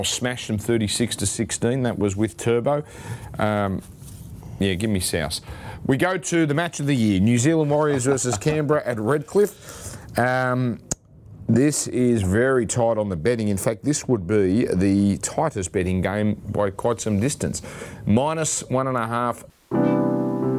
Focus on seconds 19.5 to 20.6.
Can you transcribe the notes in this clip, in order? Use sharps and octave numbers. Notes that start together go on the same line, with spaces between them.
C3 E3 G3 B3 D4
C3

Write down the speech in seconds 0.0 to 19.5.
smashed them 36 to 16. That was with Turbo. Um, yeah, give me South. We go to the match of the year: New Zealand Warriors versus Canberra at Redcliffe. Um, this is very tight on the betting. In fact, this would be the tightest betting game by quite some distance. Minus one and a half